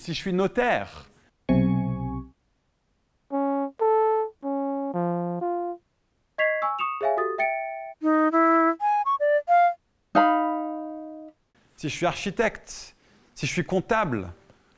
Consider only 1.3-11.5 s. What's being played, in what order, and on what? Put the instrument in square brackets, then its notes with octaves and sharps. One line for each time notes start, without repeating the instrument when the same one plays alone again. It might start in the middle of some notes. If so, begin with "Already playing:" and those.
[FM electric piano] B1 C3 G#5 C#6
[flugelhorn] C#4
A4
C#4
F3
F4
[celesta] D#5 C#6 G#6 B6 C7 F7
G#5 C#6 E6
C#6 D#6 C#7 E7 F7
G#4 C#5 E5 F5 G#5
F#4 G4 A4 D#6 A6
E5 G5 A6 C#7 D7
[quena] D#4
E4
G#5
C#6
D5
F5
[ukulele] D#4 F5 B5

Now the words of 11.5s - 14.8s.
si je suis architecte, si je suis comptable,